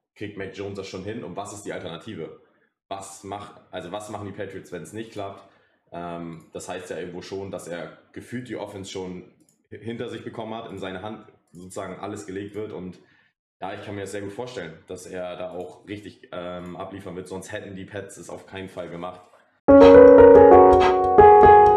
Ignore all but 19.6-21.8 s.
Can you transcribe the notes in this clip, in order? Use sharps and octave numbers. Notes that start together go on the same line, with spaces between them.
C#4
A#4
B4
A#4
G#4
F#4
G#4
G#4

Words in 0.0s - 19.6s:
kriegt Mac Jones das schon hin und was ist die Alternative? Was macht, also was machen die Patriots, wenn es nicht klappt? Ähm, das heißt ja irgendwo schon, dass er gefühlt die Offense schon hinter sich bekommen hat, in seine Hand sozusagen alles gelegt wird und ja, ich kann mir das sehr gut vorstellen, dass er da auch richtig ähm, abliefern wird, sonst hätten die Pets es auf keinen Fall gemacht.